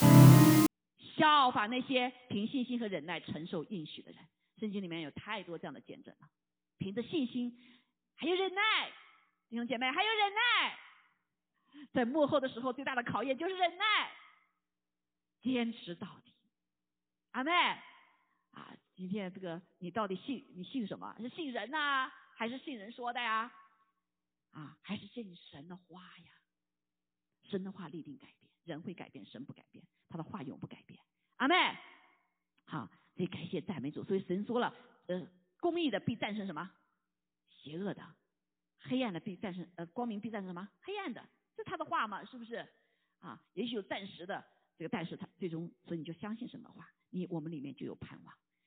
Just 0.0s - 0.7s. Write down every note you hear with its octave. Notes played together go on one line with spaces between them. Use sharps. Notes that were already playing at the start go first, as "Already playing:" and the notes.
C3 E3 G#3 D4 E4
D#4 F4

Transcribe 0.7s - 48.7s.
效法那些凭信心和忍耐承受应许的人。圣经里面有太多这样的见证了，凭着信心，还有忍耐，弟兄姐妹，还有忍耐。在幕后的时候，最大的考验就是忍耐，坚持到底。阿妹啊，今天这个你到底信你信什么？是信人呐，还是信人说的呀？啊，还是信神的话呀？神的话立定改变，人会改变，神不改变，他的话永不改变。阿妹，好，所以感谢赞美主。所以神说了，呃，公义的必战胜什么？邪恶的，黑暗的必战胜呃，光明必战胜什么？黑暗的。是他的话嘛？是不是？啊，也许有暂时的这个，但是他最终，所以你就相信什么话？你我们里面就有盼望。